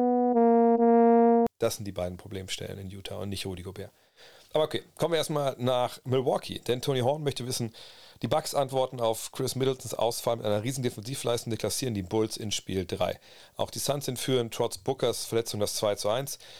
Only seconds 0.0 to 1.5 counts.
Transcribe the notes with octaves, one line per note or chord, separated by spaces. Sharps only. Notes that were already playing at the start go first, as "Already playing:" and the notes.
Already playing: B3
A#3
A#3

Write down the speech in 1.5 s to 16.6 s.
Das sind die beiden Problemstellen in Utah und nicht Rudy Gobert. Aber okay, kommen wir erstmal nach Milwaukee, denn Tony Horn möchte wissen, die Bucks antworten auf Chris Middletons Ausfall mit einer riesen Defensivleistung, deklassieren die Bulls in Spiel 3. Auch die Suns sind führend, trotz Bookers Verletzung das 2 zu 1,